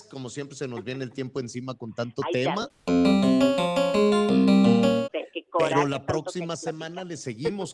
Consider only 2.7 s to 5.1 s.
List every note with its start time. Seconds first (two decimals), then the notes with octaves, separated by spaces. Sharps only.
2.88 F2
3.05 G3
3.23 C3
3.41 C#4
3.58 F3
3.76 C#4
3.94 G#3
4.12 F4
4.29 C2
4.48 G3
4.65 A#2
4.83 C#4